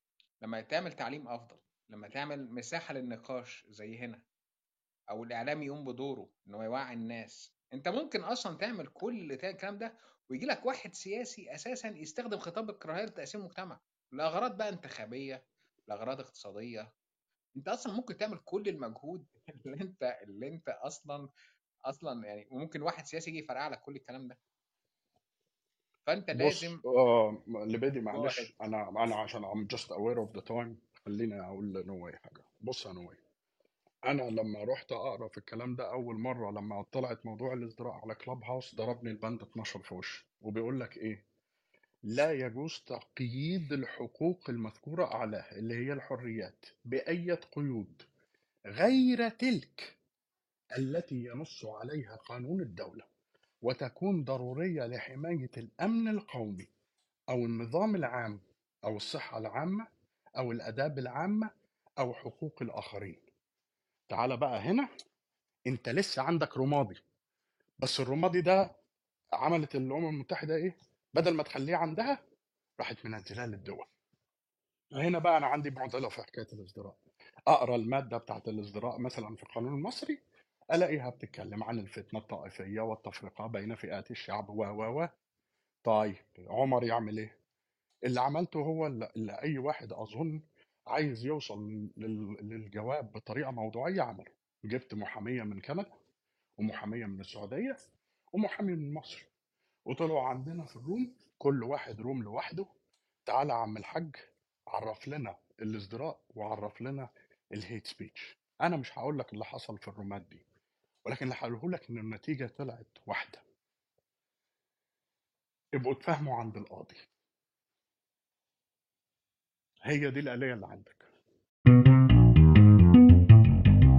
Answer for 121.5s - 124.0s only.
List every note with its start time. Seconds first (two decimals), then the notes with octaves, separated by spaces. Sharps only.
121.66 B2
121.85 C3
122.09 A#1
122.36 D#2
122.55 G#2
122.79 F2
122.94 B3
123.09 F2
123.29 A2
123.44 F1
123.65 G1
123.82 C2